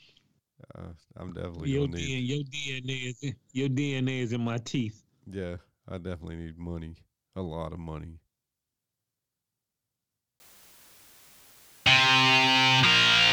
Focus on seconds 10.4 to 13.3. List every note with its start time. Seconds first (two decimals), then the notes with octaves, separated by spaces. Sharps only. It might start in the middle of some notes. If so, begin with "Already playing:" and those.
11.87 C3
12.84 F3 A#4